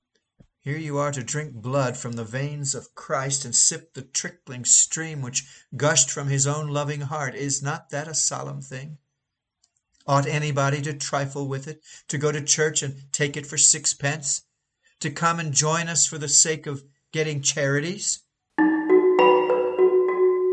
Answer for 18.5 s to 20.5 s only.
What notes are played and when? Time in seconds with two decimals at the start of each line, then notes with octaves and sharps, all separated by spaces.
18.58 D#4
18.90 F#4
19.19 B4 B5
19.50 B4
19.79 F#4
20.08 F#4